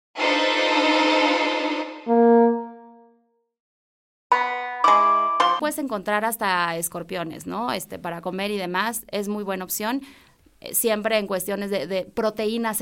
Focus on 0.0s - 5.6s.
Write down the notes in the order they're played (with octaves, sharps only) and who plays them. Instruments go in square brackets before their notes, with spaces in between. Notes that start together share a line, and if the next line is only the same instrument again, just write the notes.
[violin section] D4 D#4 F4 A4 B4 C5
[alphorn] A#3
[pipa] B3 [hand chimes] B5
[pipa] G#3 E4 [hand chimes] D6
[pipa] F3 C6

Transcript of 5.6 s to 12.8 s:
puedes encontrar hasta escorpiones, ¿no? Este, para comer y demás, es muy buena opción. Eh, Siempre en cuestiones de, de proteínas